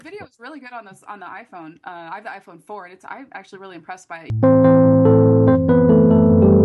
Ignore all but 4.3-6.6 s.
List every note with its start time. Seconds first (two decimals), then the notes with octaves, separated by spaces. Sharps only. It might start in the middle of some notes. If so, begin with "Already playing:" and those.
Already playing: A2
4.43 E3 C4 C5
4.64 E3 C4 C5
4.84 A2
5.05 A2 A3 A4
5.27 E3
5.47 F#2 C4 C5
5.68 E3 B3 B4
5.89 E3 A3 A4
6.11 F#2 A3 A4
6.32 F#2
6.42 G3 G4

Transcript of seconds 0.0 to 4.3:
The video is really good on this on the iPhone. Uh, I have the iPhone four, and it's I'm actually really impressed by it.